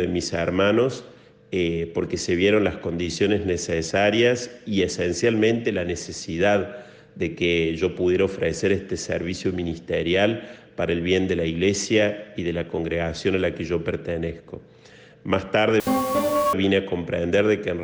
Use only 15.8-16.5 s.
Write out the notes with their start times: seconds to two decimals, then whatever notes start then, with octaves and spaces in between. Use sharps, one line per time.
15.87 C4 C#6
16.15 D4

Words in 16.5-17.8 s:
vine a comprender de que en